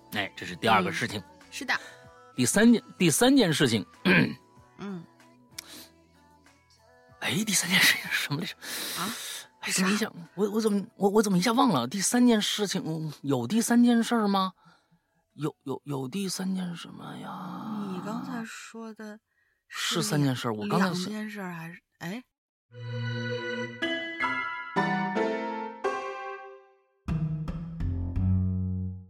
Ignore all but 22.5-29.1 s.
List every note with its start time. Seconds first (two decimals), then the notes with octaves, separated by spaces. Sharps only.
22.69 A#2 B4 F#6 B6
23.82 E4 G#6 B6 F#7
24.20 B5 E6 F6 G#6 B6 C7
24.76 E3 G3 F#5 A#5 B5 A6
25.15 A3 C4 E4 A4 A#4
25.84 G4 C5 C#6
27.08 D#3 E3
27.48 E3
27.80 F1
28.16 F#2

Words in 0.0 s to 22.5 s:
哎，这是第二个事情。是的，第三件第三件事情，嗯哎，第三件事情是什么来着？啊，哎，怎么一下，我我怎么我我怎么一下忘了？第三件事情嗯有第三件事吗？有有有第三件什么呀？你刚才说的是三件事我刚才想两件事儿还是哎